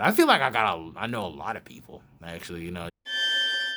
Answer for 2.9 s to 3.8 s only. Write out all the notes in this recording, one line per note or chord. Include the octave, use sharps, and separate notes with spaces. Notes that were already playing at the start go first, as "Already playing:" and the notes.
G6 A6